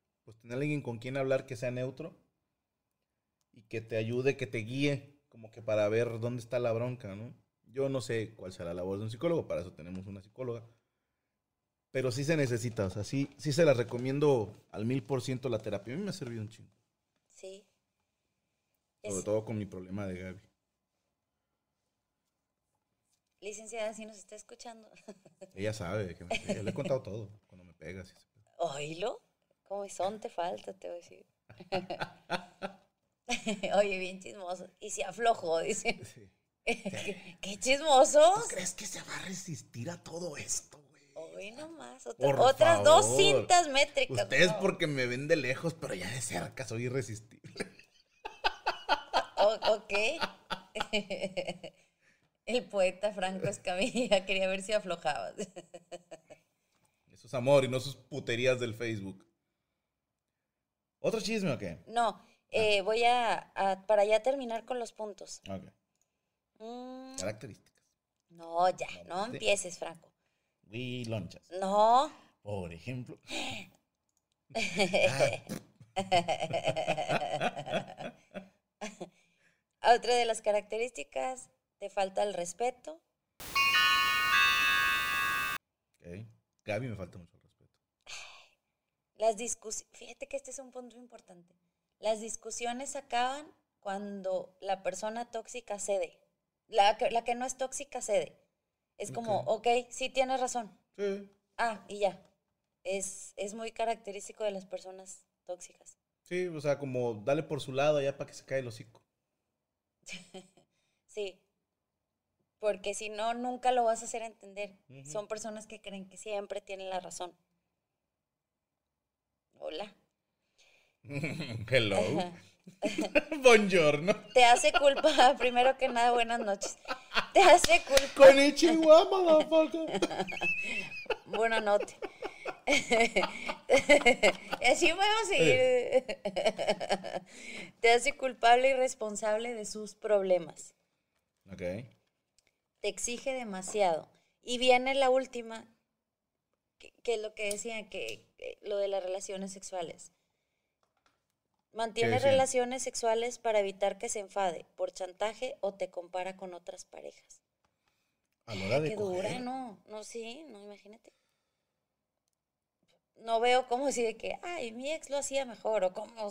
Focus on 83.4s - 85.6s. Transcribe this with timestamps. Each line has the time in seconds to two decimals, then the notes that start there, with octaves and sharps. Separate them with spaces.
83.55 C#6 C#7 D#7 F7
83.73 D#6 F#6 A6 A#6 F7 F#7
84.32 D6 G6 G#6 B6 E7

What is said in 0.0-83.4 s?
pues tener alguien con quien hablar que sea neutro y que te ayude, que te guíe, como que para ver dónde está la bronca, ¿no? Yo no sé cuál será la labor de un psicólogo, para eso tenemos una psicóloga. Pero sí se necesita, o sea, sí, sí se la recomiendo al mil por ciento la terapia. A mí me ha servido un chingo. Sí. Sobre Es- todo con mi problema de Gaby. Licenciada, si nos está escuchando. Ella sabe que me pega. Le he contado todo cuando me pegas. Oílo. Como son te falta, te voy a decir. Oye, bien chismoso. Y se aflojó, dice. Sí. ¿Qué, qué chismosos? ¿Tú crees que se va a resistir a todo esto, güey? Hoy nomás. otra- otras dos cintas métricas. Ustedes no. porque me ven de lejos, pero ya de cerca soy irresistible. O- ok. El poeta Franco Escamilla quería ver si aflojabas. Eso es amor y no sus puterías del Facebook. ¿Otro chisme o qué? No, eh, voy a, a- para ya terminar con los puntos. Ok. Mm, Características. no, ya, no empieces, Franco. Wii lonchas. No, Por ejemplo. otra de las características, te falta el respeto.